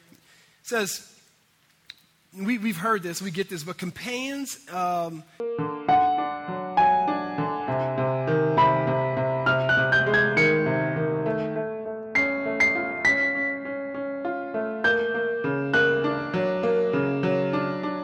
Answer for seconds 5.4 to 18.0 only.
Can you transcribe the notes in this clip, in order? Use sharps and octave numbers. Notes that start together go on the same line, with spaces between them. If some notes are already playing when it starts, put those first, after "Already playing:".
Already playing: A#3
D3
D3 F#5
D4
F#3
F#3 G#5
D4
D3
C3
C3
D#3
C3 B5
C3
C3
C3 F6
F#6
C3
G6
G#3
G#6
D#3 C#7
C3
D#3
A3
A3
A3
C#4 C7
A3
C7
F4
C#4 B6
C#4
C#4
C#4
F4
A3
A#3 G6
A#3
C#3
A#3 F#6
D4
F#3
A#3
C#3
F#3
D4
D4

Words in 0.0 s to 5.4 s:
It says, we, we've heard this, we get this, but companions, um,